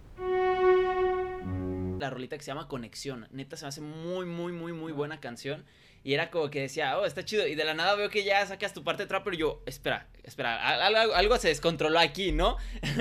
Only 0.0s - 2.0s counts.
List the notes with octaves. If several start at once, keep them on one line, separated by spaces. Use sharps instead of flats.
F#4
F#2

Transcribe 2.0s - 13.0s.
la rolita que se llama Conexión. Neta, se me hace muy, muy, muy, muy buena canción. Y era como que decía, oh, está chido. Y de la nada veo que ya sacas tu parte trapper y yo, espera, espera, algo, algo se descontroló aquí, ¿no?